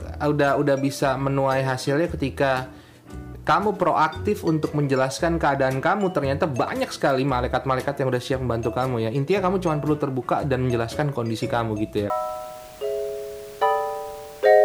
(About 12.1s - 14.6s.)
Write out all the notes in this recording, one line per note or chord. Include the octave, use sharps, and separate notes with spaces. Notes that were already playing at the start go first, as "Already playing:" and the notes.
Already playing: D#5 F#5 B5 E6
G#4 C#5 E5
A4 D5 G5 B5 D#6
G#4 C5 D#5 F#5